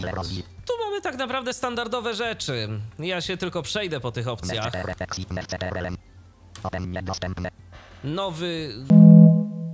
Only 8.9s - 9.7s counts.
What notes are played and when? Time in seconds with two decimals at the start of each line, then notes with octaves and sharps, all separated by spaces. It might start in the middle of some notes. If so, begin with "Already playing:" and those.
Already playing: E3 G#3